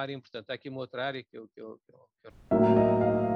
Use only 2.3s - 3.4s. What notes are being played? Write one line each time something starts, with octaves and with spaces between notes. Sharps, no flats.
A2 F#3 A#3 E5
D#5
F5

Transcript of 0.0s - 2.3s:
área importante. Há aqui uma outra área que eu, que eu, que eu